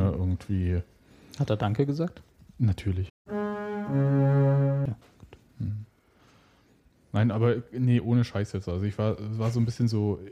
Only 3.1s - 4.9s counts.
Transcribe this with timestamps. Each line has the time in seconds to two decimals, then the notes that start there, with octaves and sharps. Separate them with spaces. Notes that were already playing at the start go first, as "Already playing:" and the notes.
3.28 G#3
3.91 C#3